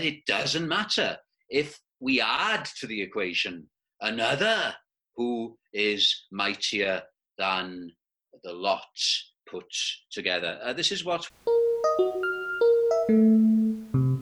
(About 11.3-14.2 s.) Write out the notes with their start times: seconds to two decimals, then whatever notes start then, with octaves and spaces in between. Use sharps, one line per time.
11.47 A#4
11.84 D#5
11.99 F#4
12.23 F6
12.61 A#4
12.91 E5
13.09 A3
13.94 C3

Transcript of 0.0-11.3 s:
it doesn't matter if we add to the equation another who is mightier than the lot put together. Uh, this is what